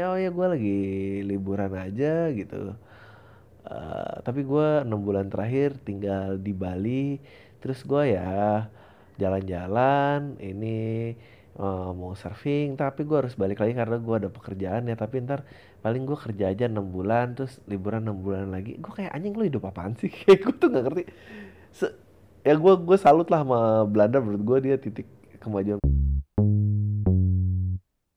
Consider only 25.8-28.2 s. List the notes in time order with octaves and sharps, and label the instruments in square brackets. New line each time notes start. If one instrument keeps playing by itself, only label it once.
[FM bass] C#2
G#2
F#2